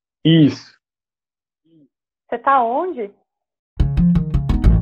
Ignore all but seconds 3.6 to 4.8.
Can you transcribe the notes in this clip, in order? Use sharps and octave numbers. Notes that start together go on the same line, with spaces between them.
C#3
F3
D#3
C#3
B3 D#4
A1 F#2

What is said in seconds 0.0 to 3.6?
Isso. Você está onde?